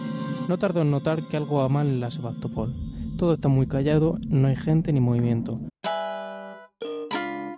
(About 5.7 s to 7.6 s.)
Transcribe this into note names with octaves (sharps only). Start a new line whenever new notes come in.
G3 B4 E5 G#5
D4 A#4
C#2 D4 F4 A#4 B5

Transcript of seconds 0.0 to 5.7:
No tardo en notar que algo va mal en la Sebastopol. Todo está muy callado, no hay gente ni movimiento.